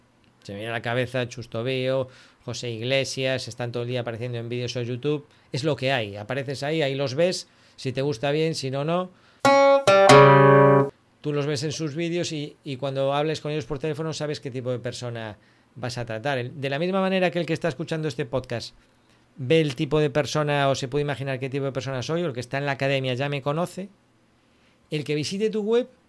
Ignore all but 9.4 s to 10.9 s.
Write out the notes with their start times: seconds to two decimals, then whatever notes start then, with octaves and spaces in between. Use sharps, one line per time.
9.45 C#4
9.87 G3
10.09 C#3 G3